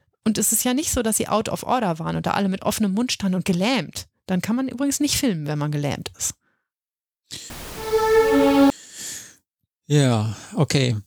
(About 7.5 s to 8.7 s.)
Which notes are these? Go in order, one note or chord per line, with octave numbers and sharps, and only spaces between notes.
A4
C#4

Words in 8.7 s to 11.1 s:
Ja, okay.